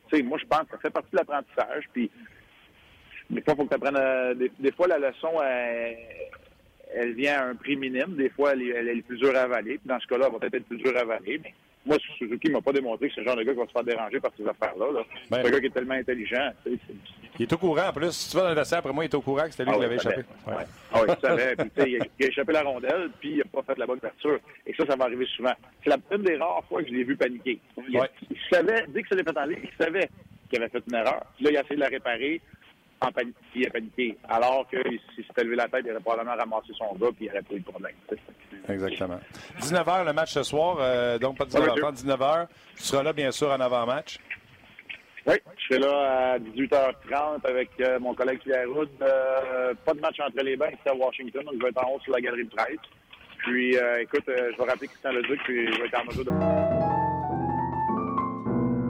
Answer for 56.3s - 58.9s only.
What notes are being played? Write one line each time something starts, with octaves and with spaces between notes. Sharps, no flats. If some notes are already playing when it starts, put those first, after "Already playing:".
Already playing: F#2 D#3 F#3
E5
D#5
E5
F2 C3 D#3 E5
G#5
A5
F#5
E2 C3 F3 G5
G#5
A5
A#5
A5
A#2 F#3 A3 C4 C#6
D6
C#6
C6
C2 A#2 F#3 B3